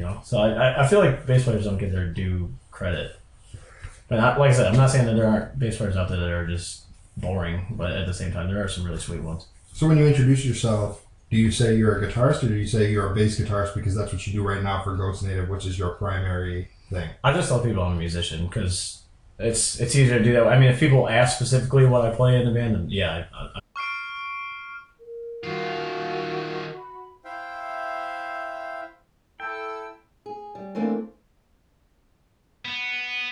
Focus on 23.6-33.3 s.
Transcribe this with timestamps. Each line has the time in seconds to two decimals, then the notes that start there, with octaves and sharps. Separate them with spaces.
23.76 C#6 F6 C7 D7
25.00 A#4
25.44 D#3 F4 F#4
26.78 B5
27.24 E4 C5 E5 F5 G5
29.40 E4 A4 G5 E6
30.26 G#4
30.55 G3
30.75 E3 A3 A#3 C4 D4
32.65 B3